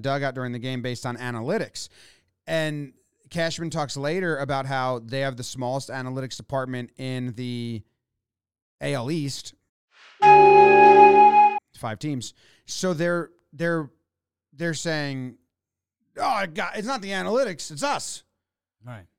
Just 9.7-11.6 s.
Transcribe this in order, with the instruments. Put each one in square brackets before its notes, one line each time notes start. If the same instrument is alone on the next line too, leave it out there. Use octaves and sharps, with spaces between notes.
[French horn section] D2 D3 G4 [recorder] G#5